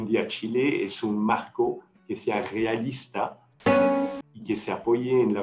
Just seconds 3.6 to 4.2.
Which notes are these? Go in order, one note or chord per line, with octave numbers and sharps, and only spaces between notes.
B3 C#4